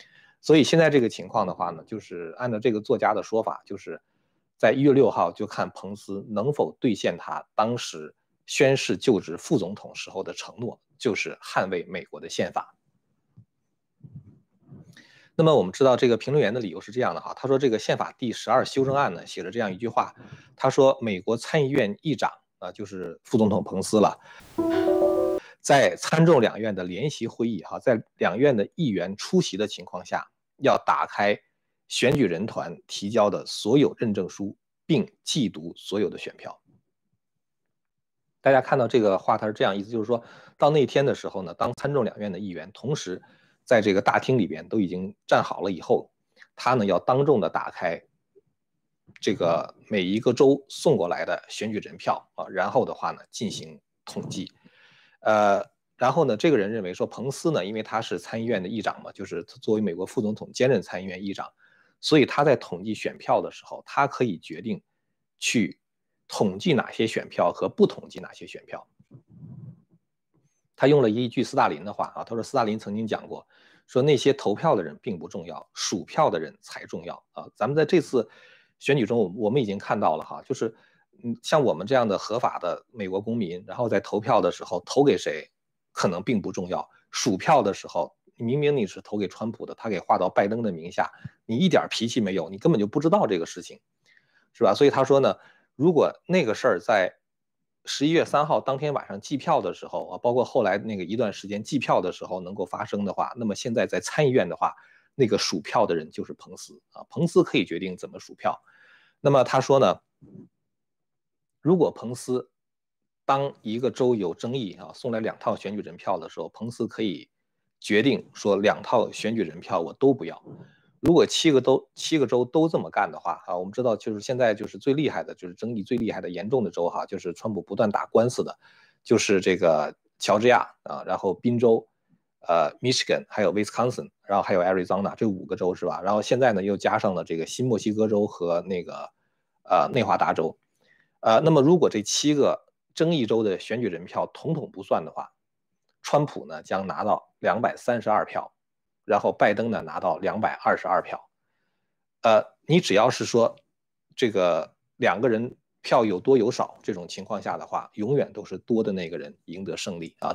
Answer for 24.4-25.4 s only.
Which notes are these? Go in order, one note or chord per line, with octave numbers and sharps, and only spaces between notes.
E4
F#4
D5
D5
C5